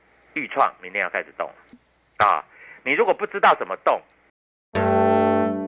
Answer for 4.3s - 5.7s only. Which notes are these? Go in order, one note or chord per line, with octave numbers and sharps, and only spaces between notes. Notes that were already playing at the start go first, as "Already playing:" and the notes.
G2 A3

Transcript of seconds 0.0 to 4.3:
预创明天要开始动。啊！你如果不知道怎么动